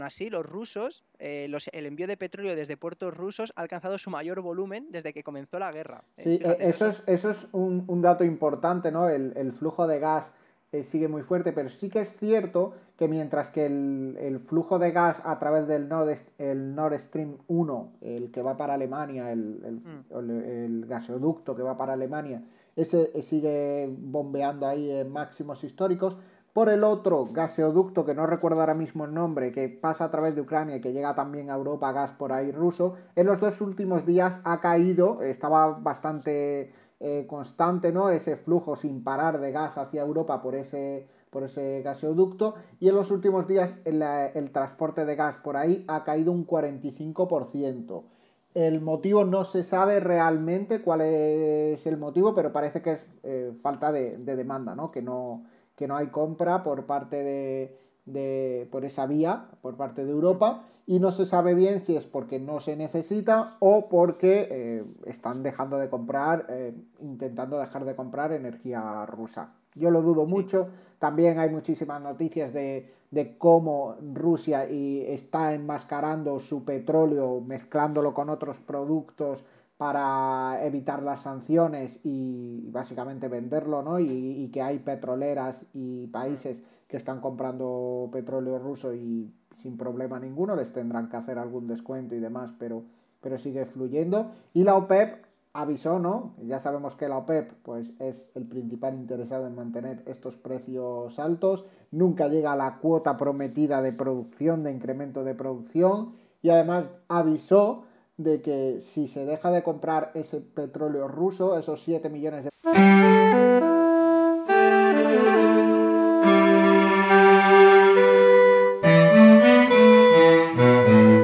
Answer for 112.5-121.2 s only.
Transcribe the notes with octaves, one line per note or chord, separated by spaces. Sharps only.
E4
G3 G4
A4
B3
E4
A3 G4
G4
D4
D4
B3
G4
E4
G3
G4
B4
E3 D5
A3
B3
A3 B4
E3
B2 B4
A2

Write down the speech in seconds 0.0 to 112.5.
así, los rusos, el envío de petróleo desde puertos rusos ha alcanzado su mayor volumen desde que comenzó la guerra. Sí, eso es, eso es un, dato importante, ¿no? El, el flujo de gas eh, sigue muy fuerte, pero sí que es cierto que mientras que el, flujo de gas a través del Nord, el Nord Stream 1, el que va para Alemania, el, mm. gasoducto que va para Alemania, ese eh, sigue bombeando ahí en máximos históricos. Por el otro gasoducto, que no recuerdo ahora mismo el nombre, que pasa a través de Ucrania y que llega también a Europa, gas por ahí ruso, en los dos últimos días ha caído, estaba bastante eh, constante, ¿no? Ese flujo sin parar de gas hacia Europa por ese, por ese gasoducto. Y en los últimos días el, transporte de gas por ahí ha caído un 45%. El motivo no se sabe realmente cuál es el motivo, pero parece que es eh, falta de, demanda, ¿no? Que, ¿no? que no hay compra por parte de, de, por esa vía, por parte de Europa y no se sabe bien si es porque no se necesita o porque eh, están dejando de comprar, eh, intentando dejar de comprar energía rusa. Yo lo dudo mucho. También hay muchísimas noticias de, cómo Rusia y está enmascarando su petróleo, mezclándolo con otros productos para evitar las sanciones y básicamente venderlo, ¿no? Y, y que hay petroleras y países que están comprando petróleo ruso y sin problema ninguno, les tendrán que hacer algún descuento y demás, pero, pero sigue fluyendo. Y la OPEP avisó, ¿no? Ya sabemos que la OPEP pues, es el principal interesado en mantener estos precios altos, nunca llega a la cuota prometida de producción, de incremento de producción, y además avisó de que si se deja de comprar ese petróleo ruso, esos 7 millones de